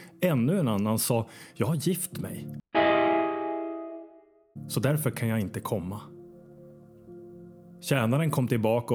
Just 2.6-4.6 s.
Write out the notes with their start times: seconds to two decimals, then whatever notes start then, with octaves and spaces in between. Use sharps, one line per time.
2.75 E4 G4 G#4 D#5 E5 G#5